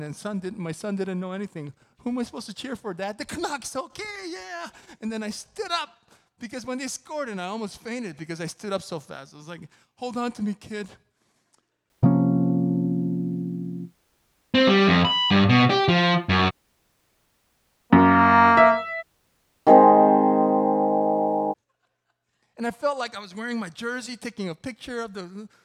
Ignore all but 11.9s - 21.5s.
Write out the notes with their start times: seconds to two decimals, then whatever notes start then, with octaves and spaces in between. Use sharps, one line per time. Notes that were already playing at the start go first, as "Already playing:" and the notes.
12.03 C3 F3 A#3 C#4
14.55 C4
14.67 G3
14.87 F2
15.05 B5
15.31 G2
15.49 B2
15.70 G4
15.88 F3
16.29 F#2
17.93 F#2 A#3
18.57 E5
19.67 D#3 G#3 C4 C5